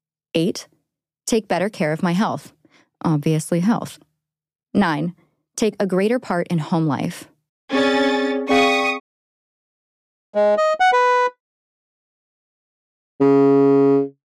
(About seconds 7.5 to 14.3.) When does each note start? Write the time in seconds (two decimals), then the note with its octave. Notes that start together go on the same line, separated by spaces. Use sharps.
7.73 C4 C#4 G#4 D5 A6
8.49 C4 G#4 D5 F5 G5 C#6 D#6 B6
10.35 G#3
10.57 D#5
10.80 F#5
10.93 B4
13.21 C#3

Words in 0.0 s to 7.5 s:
Eight, take better care of my health. Obviously, health. Nine, take a greater part in home life,